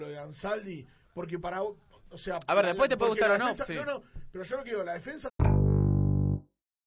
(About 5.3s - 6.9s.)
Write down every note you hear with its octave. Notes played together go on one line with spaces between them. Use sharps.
D1 G1